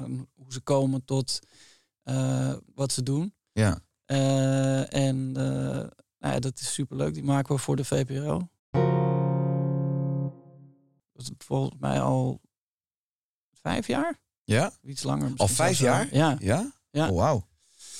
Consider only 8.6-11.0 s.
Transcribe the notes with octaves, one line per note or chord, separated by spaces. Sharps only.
C#3 F3 F#4 A#4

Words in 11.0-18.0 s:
Dat is volgens mij al vijf jaar. Ja? Iets langer. Al vijf jaar? wel. Ja. Ja? Ja. Oh, wauw.